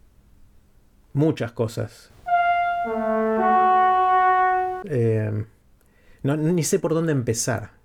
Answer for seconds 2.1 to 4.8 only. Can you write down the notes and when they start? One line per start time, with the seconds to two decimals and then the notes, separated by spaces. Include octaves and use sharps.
2.28 F5
2.87 A3
3.39 F#4